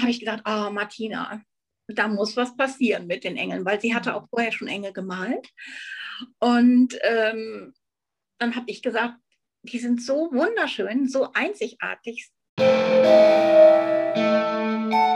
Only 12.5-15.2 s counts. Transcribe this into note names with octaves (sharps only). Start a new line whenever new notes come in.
A3 C4 C5
E4 G4 D#5
A3
F#5 A5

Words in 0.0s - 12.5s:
habe ich gedacht, ah, oh, Martina, da muss was passieren mit den Engeln, weil sie hatte auch vorher schon Engel gemalt. Und ähm, dann habe ich gesagt, die sind so wunderschön, so einzigartig,